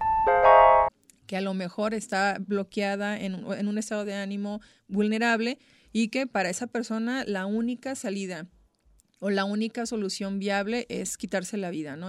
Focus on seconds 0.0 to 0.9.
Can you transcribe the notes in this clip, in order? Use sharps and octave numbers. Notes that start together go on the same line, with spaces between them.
A5
G#4 C5 F5
C5 D#5 E5 G#5 A#5 C#6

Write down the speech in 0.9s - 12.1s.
que a lo mejor está bloqueada en, un- estado de ánimo vulnerable y que para esa persona la única salida o la única solución viable es quitarse la vida, ¿no?